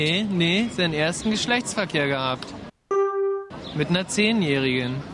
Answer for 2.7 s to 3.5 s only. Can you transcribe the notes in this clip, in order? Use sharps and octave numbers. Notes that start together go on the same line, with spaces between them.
G4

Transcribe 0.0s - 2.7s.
Nee, nee, seinen ersten Geschlechtsverkehr gehabt.